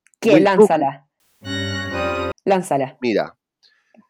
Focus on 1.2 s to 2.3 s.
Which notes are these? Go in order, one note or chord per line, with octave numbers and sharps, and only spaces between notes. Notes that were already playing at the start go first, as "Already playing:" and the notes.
G2 C#4 F#6 A#6
F2 F3 G3 D#6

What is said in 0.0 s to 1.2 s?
¿Qué? muy Lánzala.